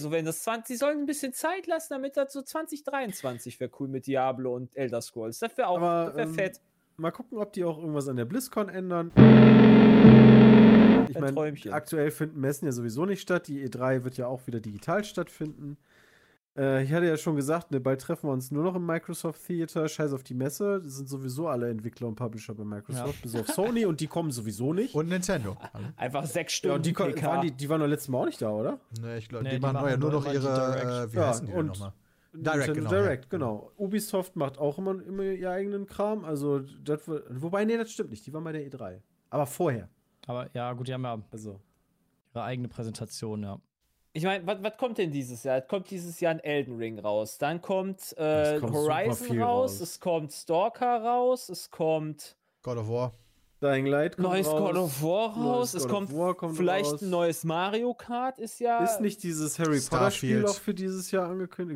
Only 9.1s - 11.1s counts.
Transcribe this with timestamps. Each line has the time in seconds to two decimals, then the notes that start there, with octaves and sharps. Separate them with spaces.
9.17 C2 C3 E3 A3
10.04 C2 C3 E3 A3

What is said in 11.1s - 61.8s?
Ich Ein meine, aktuell finden Messen ja sowieso nicht statt. Die E3 wird ja auch wieder digital stattfinden. Äh, ich hatte ja schon gesagt, ne, bald treffen wir uns nur noch im Microsoft Theater. Scheiß auf die Messe. Das sind sowieso alle Entwickler und Publisher bei Microsoft, bis auf Sony und die kommen sowieso nicht. Und Nintendo. Einfach sechs ja, Stunden und die, PK. waren die, die waren doch letztes Mal auch nicht da, oder? Ne, ich glaube, Nee, die, die machen ja nur noch ihre, Direct. äh, wie Ja, heißen die denn und- nochmal? Nintendo Direct, genau. Direct, genau. Ubisoft macht auch immer, immer ihren eigenen Kram. Also, das, wird- wobei, nee, das stimmt nicht. Die waren bei der E3. Aber vorher. Aber ja, gut, die haben ja Also, ihre eigene Präsentation, ja. Ich meine, was, kommt denn dieses Jahr? Es kommt dieses Jahr ein Elden Ring raus. Dann kommt, äh, kommt Horizon raus, raus. es kommt Stalker raus, es kommt God of War. Dying Light kommt neues raus. God of War raus, Neues es God of kommt, War kommt vielleicht raus. ein neues Mario Kart ist ja. Ist nicht dieses Harry Potter Spiel auch für dieses Jahr angekündigt?